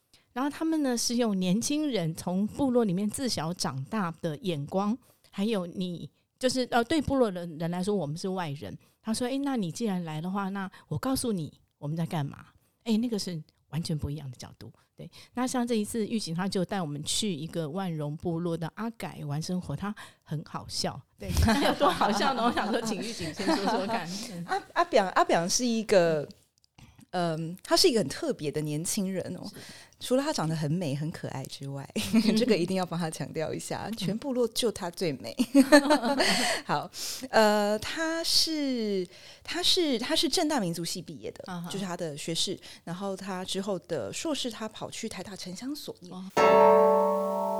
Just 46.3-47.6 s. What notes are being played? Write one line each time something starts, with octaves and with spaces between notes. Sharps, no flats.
G3 A3 A4 C#5 A#5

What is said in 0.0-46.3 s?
然后他们呢是用年轻人从部落里面自小长大的眼光。还有你就是呃，对部落的人来说，我们是外人。他说：“哎，那你既然来的话，那我告诉你我们在干嘛。”哎，那个是完全不一样的角度。对，那像这一次玉警他就带我们去一个万荣部落的阿改玩生活，他很好笑。对， 他有多好笑呢？我想说，请玉警先说说看。阿阿表阿表是一个。嗯，他是一个很特别的年轻人哦。除了他长得很美、很可爱之外，这个一定要帮他强调一下。全部落就他最美。好，呃，他是他是他是正大民族系毕业的，就是他的学士。然后他之后的硕士，他跑去台大城乡所念，